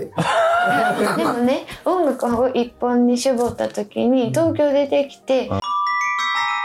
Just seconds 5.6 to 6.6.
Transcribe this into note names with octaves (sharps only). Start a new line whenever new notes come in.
B5 D6
B6
C#7 D7
C#6 E6 G6 B6 C#7
G#5 A#5 E6 A#6 C7
E6 D#7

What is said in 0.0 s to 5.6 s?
でもね、音楽を一本に絞った時に、東京出てきて、フうん。